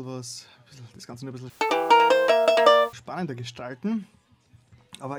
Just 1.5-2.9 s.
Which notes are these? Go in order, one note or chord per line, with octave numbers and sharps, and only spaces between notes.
A4
E3 G4
A#4
A#3
C5
A#3 E5
E5
A#3
D5